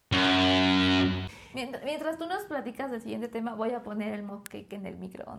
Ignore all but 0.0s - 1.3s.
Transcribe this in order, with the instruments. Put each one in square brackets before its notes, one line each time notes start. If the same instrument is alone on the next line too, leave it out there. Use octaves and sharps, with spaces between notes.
[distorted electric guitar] F#2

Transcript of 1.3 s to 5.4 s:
mientras, tú nos platicas del siguiente tema, voy a poner el mock cake en el microondas.